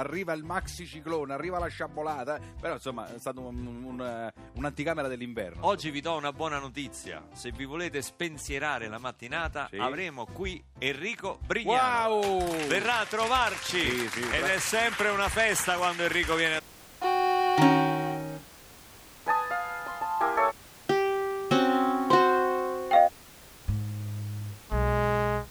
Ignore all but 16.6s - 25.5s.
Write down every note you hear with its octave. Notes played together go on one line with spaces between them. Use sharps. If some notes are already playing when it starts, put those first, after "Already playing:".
F#4 G5
D#3 C#4
B4 G#5 A5 D#6
F5
C6
A5
A#3 E4 G4 G#5
A4 C#5 E5 G#5
G4
C4 C#4 F#4
F#4 C5 C6
D#5 F5 G5
G#2
B1 G#3